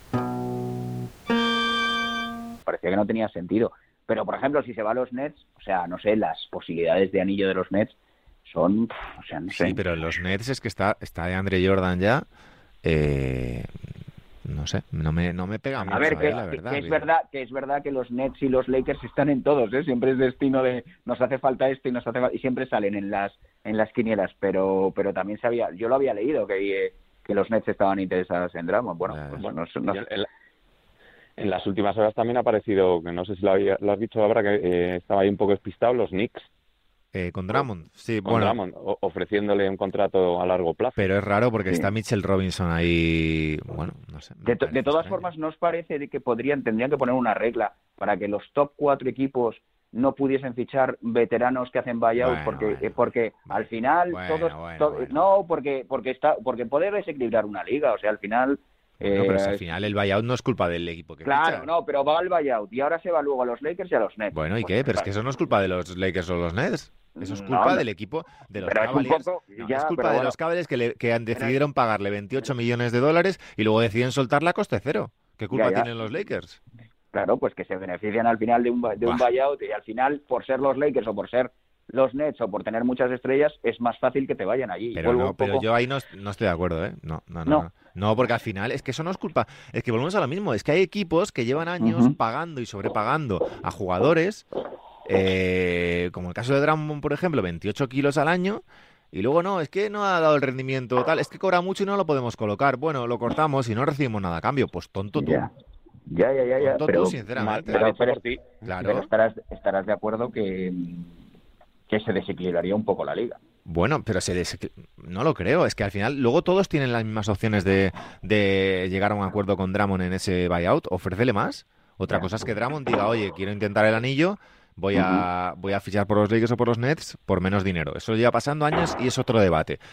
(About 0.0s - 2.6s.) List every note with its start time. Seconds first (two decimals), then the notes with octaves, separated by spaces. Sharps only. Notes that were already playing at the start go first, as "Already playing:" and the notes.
0.14 B1 B2
1.30 A#3 D6 G6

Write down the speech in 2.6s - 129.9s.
parecía que no tenía sentido. Pero por ejemplo, si se va a los Nets, o sea, no sé, las posibilidades de anillo de los Nets son, o sea, no sé. Sí, pero los Nets es que está, está de Andre Jordan ya. Eh, no sé, no me, no me pega mucho a ver, que, ahí, la verdad. Que es verdad, que es verdad que los Nets y los Lakers están en todos, ¿eh? siempre es destino de nos hace falta esto y nos hace y siempre salen en las en las quinielas, pero pero también sabía, yo lo había leído que que los Nets estaban interesados en Drummond. Bueno, pues bueno, no, en, en, las últimas horas también ha aparecido, que no sé si lo, había, lo has dicho ahora, que eh, estaba ahí un poco despistado, los Knicks. Eh, con Drummond, sí, con bueno. Drummond, ofreciéndole un contrato a largo plazo. Pero es raro porque sí. está Mitchell Robinson ahí, bueno, no sé. De, to de, todas formas, ¿no os parece de que podrían, tendrían que poner una regla para que los top cuatro equipos no pudiesen fichar veteranos que hacen buyout bueno, porque bueno, eh, porque bueno, al final bueno, todos bueno, to bueno. no porque porque está porque puede desequilibrar una liga o sea al final eh, no, pero si al final el buyout no es culpa del equipo que claro ficha. no pero va al buyout y ahora se va luego a los Lakers y a los Nets bueno y qué pero es que eso no es culpa de los Lakers o los Nets eso es culpa no, no. del equipo de los Cavaliers. Es, poco, no, ya, es culpa de bueno. los Cavaliers que, le, que decidieron pagarle 28 millones de dólares y luego deciden soltarla a coste cero. ¿Qué culpa ya, ya. tienen los Lakers? Claro, pues que se benefician al final de un, de un buyout y al final, por ser los Lakers o por ser los Nets o por tener muchas estrellas, es más fácil que te vayan allí. Pero, no, pero yo ahí no, no, estoy de acuerdo, ¿eh? No no, no, no, no. porque al final es que eso no es culpa. Es que volvemos a lo mismo. Es que hay equipos que llevan años uh -huh. pagando y sobrepagando a jugadores, eh, como el caso de Drummond, por ejemplo, 28 kilos al año. Y luego no, es que no ha dado el rendimiento tal, es que cobra mucho y no lo podemos colocar. Bueno, lo cortamos y no recibimos nada a cambio. Pues tonto tú. Yeah. Ya, ya, ya, ya. Tonto pero, tú, sinceramente. Pero, pero, pero, claro. pero estarás, estarás de acuerdo que, que se desequilibraría un poco la liga. Bueno, pero se no lo creo. Es que al final, luego todos tienen las mismas opciones de, de llegar a un acuerdo con Drummond en ese buyout. Ofrécele más. Otra cosa es que Drummond diga, oye, quiero intentar el anillo, voy a, voy a fichar por los Lakers o por los Nets por menos dinero. Eso lleva pasando años y es otro debate.